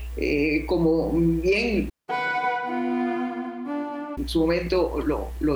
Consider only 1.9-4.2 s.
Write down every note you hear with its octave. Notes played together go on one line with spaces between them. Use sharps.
B4 F#5
B3 F4
D4